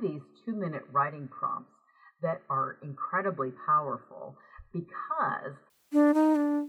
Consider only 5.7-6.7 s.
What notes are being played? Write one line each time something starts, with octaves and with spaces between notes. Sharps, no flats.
D4
D#4
D4